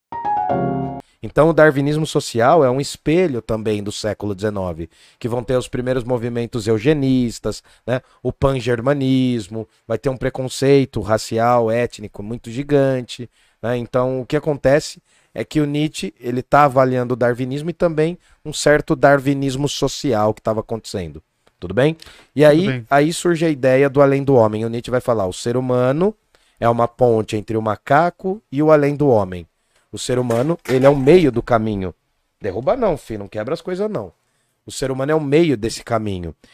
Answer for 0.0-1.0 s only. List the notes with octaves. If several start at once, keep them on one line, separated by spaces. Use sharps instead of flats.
A#5
G#5
F#5
C#2 C3 F3 C#5 F5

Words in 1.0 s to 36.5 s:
Então o darwinismo social é um espelho também do século XIX, que vão ter os primeiros movimentos eugenistas, né? o pangermanismo, vai ter um preconceito racial, étnico muito gigante. né? Então o que acontece é que o Nietzsche ele está avaliando o darwinismo e também um certo darwinismo social que estava acontecendo. Tudo bem? E aí, bem. aí surge a ideia do além do homem. O Nietzsche vai falar: o ser humano é uma ponte entre o macaco e o além do homem. O ser humano, ele é o meio do caminho. Derruba não, filho, não quebra as coisas não. O ser humano é o meio desse caminho.